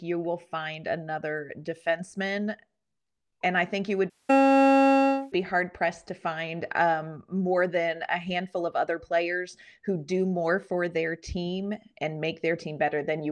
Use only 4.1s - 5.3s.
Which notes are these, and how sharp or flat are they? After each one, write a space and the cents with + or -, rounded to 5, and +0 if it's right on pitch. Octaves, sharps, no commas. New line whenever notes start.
C#4 -35